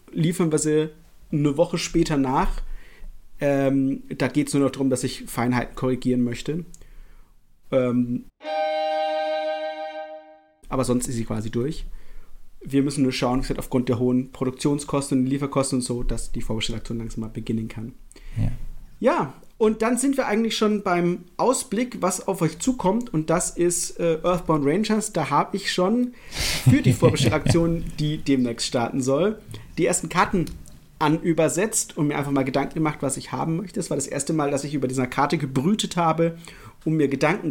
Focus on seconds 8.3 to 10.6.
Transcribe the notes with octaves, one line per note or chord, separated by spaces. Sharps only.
D#4 G5